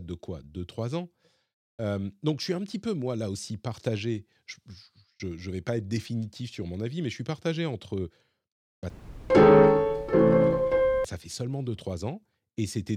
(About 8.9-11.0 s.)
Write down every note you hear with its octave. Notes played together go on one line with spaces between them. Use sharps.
C5
D#3 G#3 C#4 A4 C#5
A4
C3 E3 A3 C#4 C5
C5
C5
C5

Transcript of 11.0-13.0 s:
ça fait seulement deux, trois ans, et c'était